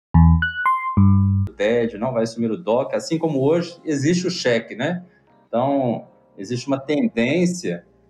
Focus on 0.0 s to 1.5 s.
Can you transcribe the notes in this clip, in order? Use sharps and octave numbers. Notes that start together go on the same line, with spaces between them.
E2
F#6
C6
G2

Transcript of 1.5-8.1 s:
TED, não vai sumir o DOC, assim como hoje existe o cheque, né? Então, existe uma tendência